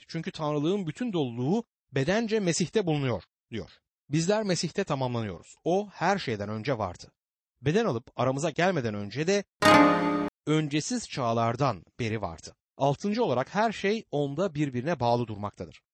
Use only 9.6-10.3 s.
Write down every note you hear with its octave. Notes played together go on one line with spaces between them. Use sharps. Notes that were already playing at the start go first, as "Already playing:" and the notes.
F3 G#3 D4 D#4 G#4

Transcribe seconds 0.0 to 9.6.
Çünkü Tanrılığın bütün doluluğu bedence Mesih'te bulunuyor diyor. Bizler Mesih'te tamamlanıyoruz. O her şeyden önce vardı. Beden alıp aramıza gelmeden önce de